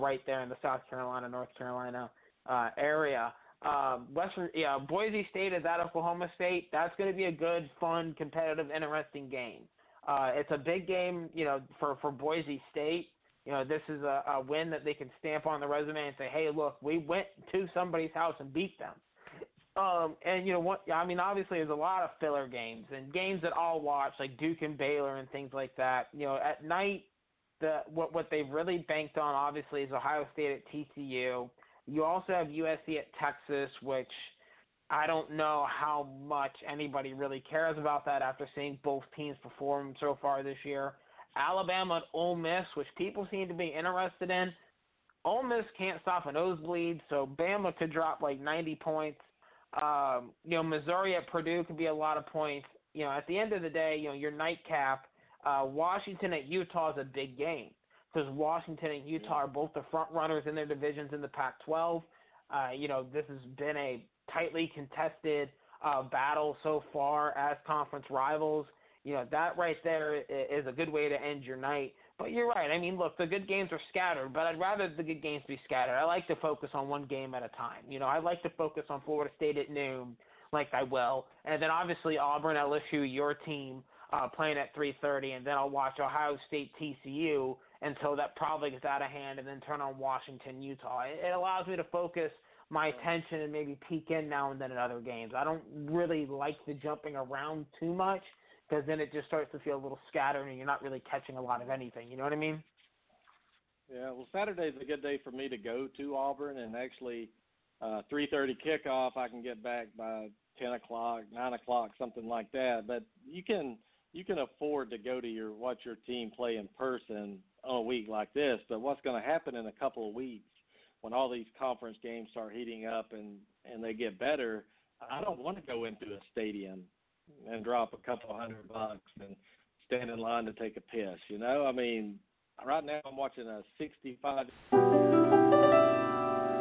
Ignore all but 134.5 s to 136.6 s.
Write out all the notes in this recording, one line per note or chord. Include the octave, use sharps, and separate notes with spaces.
B2 G3 B3 G4
D4
E4
E4
G4
D5
D5
E5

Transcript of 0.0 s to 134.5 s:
right there in the South Carolina, North Carolina uh, area. Um, Western, yeah, Boise State is at Oklahoma State. That's going to be a good, fun, competitive, interesting game. Uh, it's a big game, you know, for for Boise State. You know, this is a, a win that they can stamp on the resume and say, "Hey, look, we went to somebody's house and beat them." Um, and you know what? I mean, obviously, there's a lot of filler games and games that I'll watch, like Duke and Baylor and things like that. You know, at night, the what what they've really banked on, obviously, is Ohio State at TCU. You also have USC at Texas, which I don't know how much anybody really cares about that after seeing both teams perform so far this year. Alabama at Ole Miss, which people seem to be interested in. Ole Miss can't stop a nosebleed, so Bama could drop like 90 points. Um, you know, Missouri at Purdue could be a lot of points. You know, at the end of the day, you know, your nightcap, uh, Washington at Utah is a big game because Washington and Utah are both the front runners in their divisions in the Pac-12. Uh, you know, this has been a tightly contested uh, battle so far as conference rivals. You know, that right there is a good way to end your night. But you're right. I mean, look, the good games are scattered, but I'd rather the good games be scattered. I like to focus on one game at a time. You know, I like to focus on Florida State at noon, like I will, and then obviously Auburn, LSU, your team uh, playing at 3:30, and then I'll watch Ohio State, TCU, until that probably gets out of hand, and then turn on Washington, Utah. It, it allows me to focus my attention and maybe peek in now and then at other games. I don't really like the jumping around too much because then it just starts to feel a little scattered and you're not really catching a lot of anything. You know what I mean? Yeah, well, Saturday's a good day for me to go to Auburn, and actually, uh, 3:30 kickoff. I can get back by 10 o'clock, 9 o'clock, something like that. But you can you can afford to go to your watch your team play in person on a week like this. But what's going to happen in a couple of weeks when all these conference games start heating up and and they get better? I don't want to go into a stadium and drop a couple hundred bucks and stand in line to take a piss. You know, I mean, right now I'm watching a 65